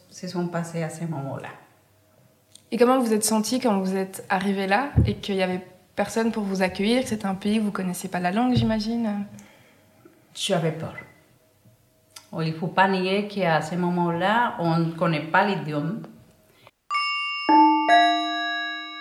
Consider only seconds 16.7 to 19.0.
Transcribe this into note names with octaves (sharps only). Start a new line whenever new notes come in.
D6 C#7
D#4
F5 G#6 C#7